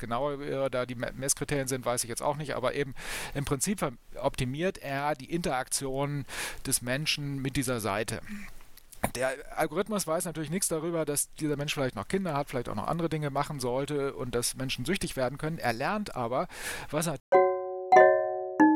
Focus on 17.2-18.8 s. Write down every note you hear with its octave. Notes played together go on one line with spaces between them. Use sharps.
F#4 C#5 F#5
F#5
F#4 C#5 D#5
D#4